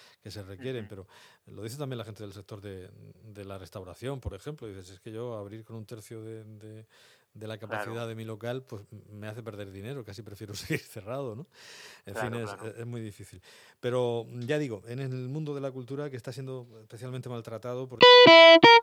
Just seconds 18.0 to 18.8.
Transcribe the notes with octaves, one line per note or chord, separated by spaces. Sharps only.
B4
E4
A#4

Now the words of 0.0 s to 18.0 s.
que se requieren. Pero lo dice también la gente del sector de, de la restauración, por ejemplo. Dices, es que yo abrir con un tercio de, de- de la capacidad Claro. de mi local, pues me hace perder dinero. Casi prefiero seguir cerrado, ¿no? En Claro, fin, es, claro. es muy difícil. Pero ya digo, en el mundo de la cultura que está siendo especialmente maltratado por